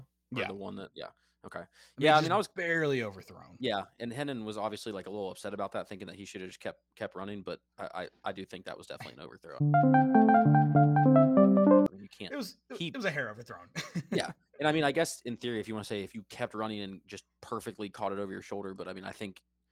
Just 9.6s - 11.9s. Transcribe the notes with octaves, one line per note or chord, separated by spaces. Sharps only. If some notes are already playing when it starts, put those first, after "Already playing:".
Already playing: D3
F5
C4
G5
A3 G5
G5
F5
D3
G5
D3 F5
G5
C4
E5
G3 D5
D5
D4 C5